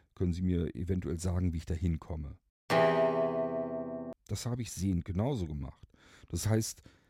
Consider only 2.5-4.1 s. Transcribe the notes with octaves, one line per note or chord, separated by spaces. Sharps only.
E2 C3 E3